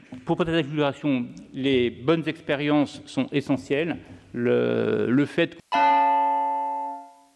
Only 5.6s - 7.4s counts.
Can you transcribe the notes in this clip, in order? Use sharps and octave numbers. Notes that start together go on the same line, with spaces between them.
C#4 F5 A5 B5